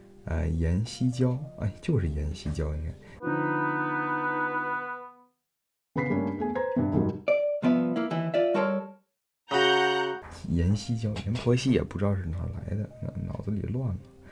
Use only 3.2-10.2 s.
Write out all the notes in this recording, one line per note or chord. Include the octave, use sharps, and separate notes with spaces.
D3 F3 B3 D#4 B4
C#3 B3 B5 B6 C7
G2 G3 A3 A#3 C#4 D4
E2 A3 G#4 G#5
B4 C5 A#5 G#6
G2 C3
C2 F2 G#2 D#3 F#3 G3
D5
C2 F3 B3 D5 E5
A#3 E4
D#2 E3 E4
F4 D5 E5
G3 F#4 A4 A#4 C#5 C6
C#3 F#4 F#5 A#5 G6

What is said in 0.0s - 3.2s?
呃，阎锡娇，哎，就是阎锡娇，应该